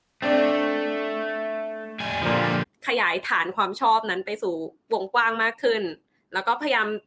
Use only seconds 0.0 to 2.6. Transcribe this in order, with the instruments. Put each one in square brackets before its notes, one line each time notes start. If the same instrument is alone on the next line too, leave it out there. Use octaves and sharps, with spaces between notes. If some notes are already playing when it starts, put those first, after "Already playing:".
[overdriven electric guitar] A3 [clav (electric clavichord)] C4 D4 D5
[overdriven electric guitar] G3 G#5
[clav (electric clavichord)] A#2 F3 [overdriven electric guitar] D3 G3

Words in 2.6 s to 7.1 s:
ขยายฐานความชอบนั้นไปสู่วงกว้างมากขึ้นแล้วก็พยายาม